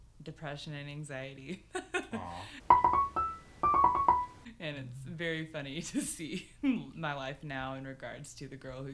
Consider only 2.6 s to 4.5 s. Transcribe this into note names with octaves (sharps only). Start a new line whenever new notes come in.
B5
B5
C#6
E6
D6
C#6
B5
C#6
B5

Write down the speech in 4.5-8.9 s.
and it's very funny to see my life now in regards to the girl who